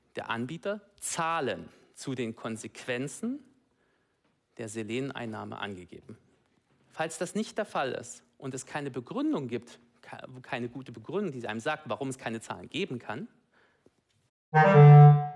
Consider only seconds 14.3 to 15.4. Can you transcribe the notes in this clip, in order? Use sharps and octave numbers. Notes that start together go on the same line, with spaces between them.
D#3
G3
D3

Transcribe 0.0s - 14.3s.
der Anbieter Zahlen zu den Konsequenzen der Seleneinnahme angegeben? Falls das nicht der Fall ist und es keine Begründung gibt, keine gute Begründung, die einem sagt, warum es keine Zahlen geben kann,